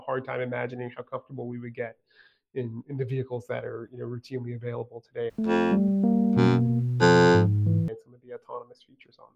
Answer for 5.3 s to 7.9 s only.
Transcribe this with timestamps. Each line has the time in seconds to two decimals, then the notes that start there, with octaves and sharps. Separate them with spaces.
5.38 A3
5.47 F2
5.71 G3
6.04 A#3
6.36 F#2 B2
6.69 B2
7.01 F2 F3
7.34 G#2
7.66 E3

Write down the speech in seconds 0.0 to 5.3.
hard time imagining how comfortable we would get in, in the vehicles that are, you know, routinely available today